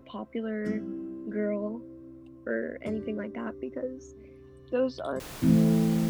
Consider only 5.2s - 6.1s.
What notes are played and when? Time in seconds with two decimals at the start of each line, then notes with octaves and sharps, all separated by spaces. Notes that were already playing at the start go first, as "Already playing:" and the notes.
5.42 E3 A3 C4 E4